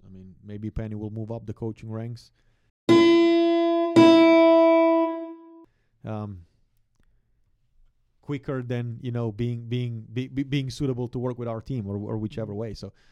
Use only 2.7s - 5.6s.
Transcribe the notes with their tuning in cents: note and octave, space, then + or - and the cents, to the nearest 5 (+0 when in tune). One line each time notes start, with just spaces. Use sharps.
E4 +40
E4 +0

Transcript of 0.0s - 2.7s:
I mean, maybe Penny will move up the coaching ranks